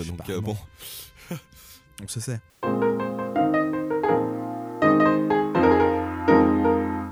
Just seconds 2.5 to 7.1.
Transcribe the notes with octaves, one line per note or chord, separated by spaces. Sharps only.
A#2 G#3 C4 C5
A#4
C5
C5
D#3 C4 D#4 F5
D#5
C5
A#4
G#4
A#2 F3 C4 D#4 A#4
D#3 G#3 C4 D#4 D#5
D#5
C5
G#4
F2 F3 C4 D#4 C5
A#4
G#4
A#4
F2 F3 G#3 C4 D#4 A#4
A#4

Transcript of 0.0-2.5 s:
Donc sais euh, bon, On se sait.